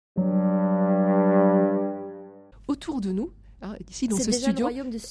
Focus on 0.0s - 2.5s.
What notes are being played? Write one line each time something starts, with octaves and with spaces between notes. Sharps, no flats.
G2 F#3